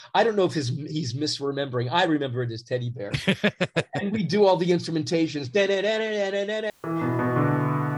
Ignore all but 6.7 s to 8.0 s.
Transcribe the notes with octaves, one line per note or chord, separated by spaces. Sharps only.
E3
B2
B2
D3